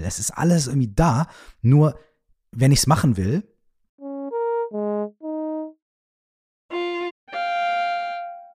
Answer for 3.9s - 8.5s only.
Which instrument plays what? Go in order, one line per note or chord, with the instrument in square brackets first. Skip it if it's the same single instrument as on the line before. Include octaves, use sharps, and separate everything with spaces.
[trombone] C#4
A#4
G#3
D#4
[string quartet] F4
[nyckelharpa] F5 G5